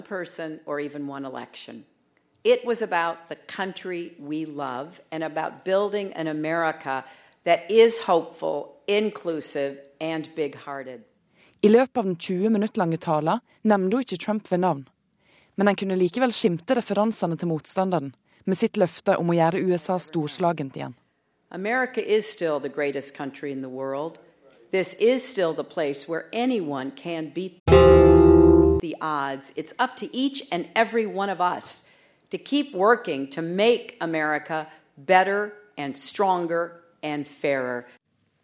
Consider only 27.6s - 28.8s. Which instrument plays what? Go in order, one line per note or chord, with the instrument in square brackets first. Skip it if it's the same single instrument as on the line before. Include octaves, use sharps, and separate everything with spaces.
[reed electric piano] D#2 G4 [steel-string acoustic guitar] E3 F3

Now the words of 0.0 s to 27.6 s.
person or even one election. It was about the country we love and about building an America that is hopeful, inclusive, and big hearted. I løpet av den 20 minutt lange talen nevnte hun ikke Trump ved navn. Men en kunne likevel skimte referansene til motstanderen, med sitt løfte om å gjøre USA storslagent igjen. America is still the greatest country in the world. This is still the place where anyone can beat